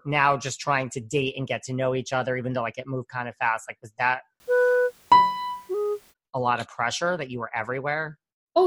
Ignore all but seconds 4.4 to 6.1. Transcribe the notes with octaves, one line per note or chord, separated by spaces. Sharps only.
B4
B5
F#4
G#4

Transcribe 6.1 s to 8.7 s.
a lot of pressure that you were everywhere? Oh